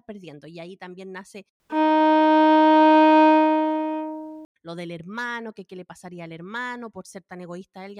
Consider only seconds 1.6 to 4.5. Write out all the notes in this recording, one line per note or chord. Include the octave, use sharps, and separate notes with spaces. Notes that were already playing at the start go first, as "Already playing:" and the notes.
D#4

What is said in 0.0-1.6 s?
perdiendo. Y ahí también nace